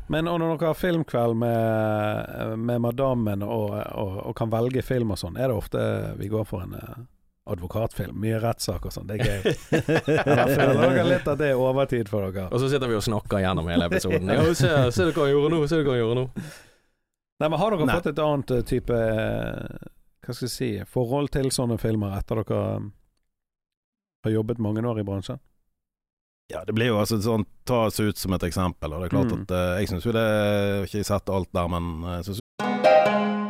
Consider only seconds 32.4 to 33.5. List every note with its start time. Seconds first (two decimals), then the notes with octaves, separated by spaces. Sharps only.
32.59 G#3 B3
32.84 C5 D#5 F5 G5
33.06 G#3